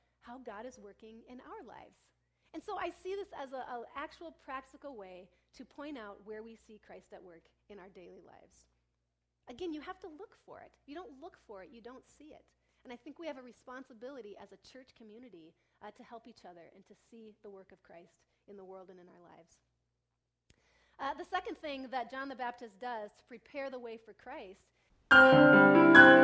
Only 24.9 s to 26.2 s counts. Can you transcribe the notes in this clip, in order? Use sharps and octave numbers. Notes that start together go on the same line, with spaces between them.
C4 F6 G6
D3
G3
E4
C4 F#6 G#6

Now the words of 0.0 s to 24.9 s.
how God is working in our lives. And so I see this as an actual practical way to point out where we see Christ at work in our daily lives. Again, you have to look for it. You don't look for it, you don't see it. And I think we have a responsibility as a church community uh, to help each other and to see the work of Christ in the world and in our lives. Uh, the second thing that John the Baptist does to prepare the way for Christ